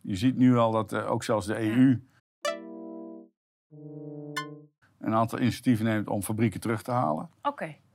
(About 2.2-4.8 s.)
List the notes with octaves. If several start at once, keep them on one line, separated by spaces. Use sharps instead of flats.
G3 A#3 E4 D5 E5
D3 D#3
C6 F#6 A6